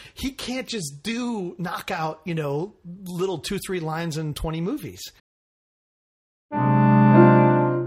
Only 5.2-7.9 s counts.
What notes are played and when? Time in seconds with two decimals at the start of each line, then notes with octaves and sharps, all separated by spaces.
6.52 C3 F#3 G#3 D4
7.11 C4 D#4 F4